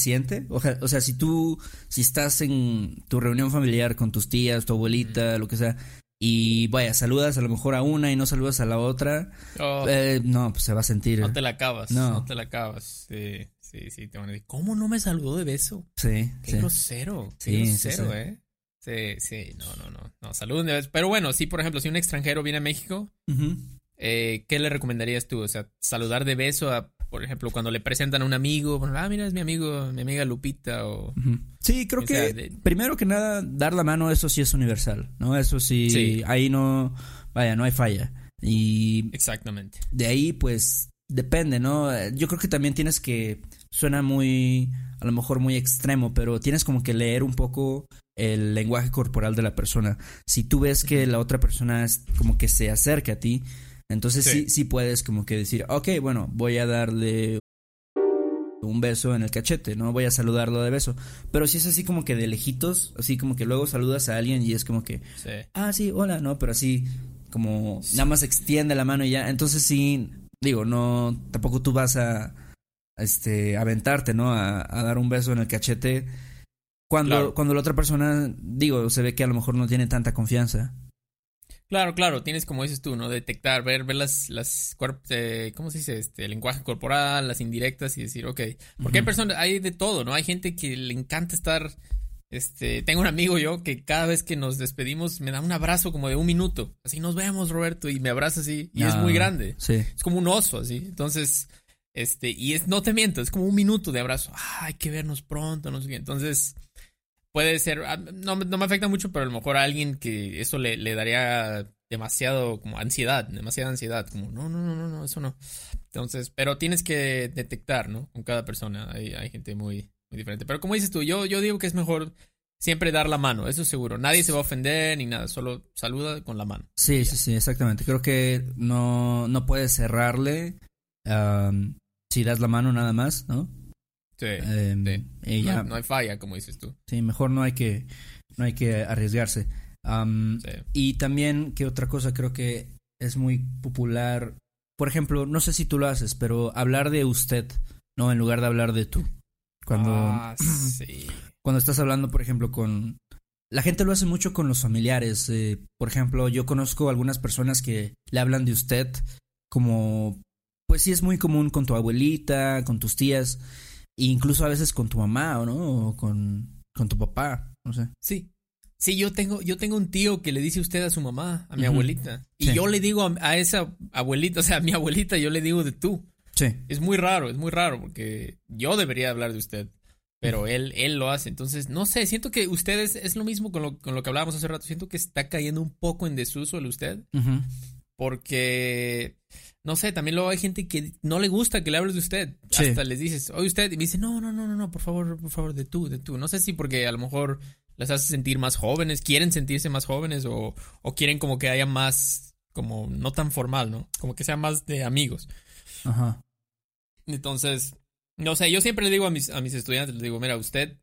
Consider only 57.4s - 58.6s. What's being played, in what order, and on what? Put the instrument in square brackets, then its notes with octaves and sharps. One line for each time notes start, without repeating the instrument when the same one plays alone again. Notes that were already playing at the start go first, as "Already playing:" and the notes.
[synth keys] D4 D#4 F#4 G4 A#4